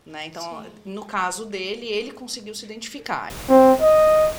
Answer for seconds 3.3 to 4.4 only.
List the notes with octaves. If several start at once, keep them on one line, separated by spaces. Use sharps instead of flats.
C4
D#5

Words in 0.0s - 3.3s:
Né? Então, Sim. no caso dele, ele conseguiu se identificar.